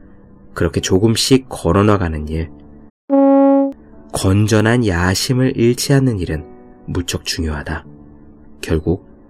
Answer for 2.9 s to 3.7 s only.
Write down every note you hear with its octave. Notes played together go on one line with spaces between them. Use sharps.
C#4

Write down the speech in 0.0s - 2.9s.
그렇게 조금씩 걸어나가는 일,